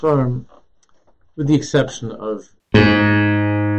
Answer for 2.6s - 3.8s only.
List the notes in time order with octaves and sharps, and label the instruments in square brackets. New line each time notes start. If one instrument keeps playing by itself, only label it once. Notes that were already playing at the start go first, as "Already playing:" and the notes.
[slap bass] G#2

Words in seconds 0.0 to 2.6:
farm, with the exception of